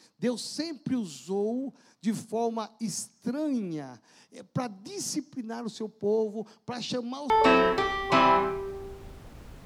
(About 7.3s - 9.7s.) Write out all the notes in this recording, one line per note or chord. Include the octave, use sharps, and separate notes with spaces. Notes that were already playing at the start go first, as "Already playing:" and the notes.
Already playing: A4
F#3 C4 E4
G4
E3 G3 C4 E4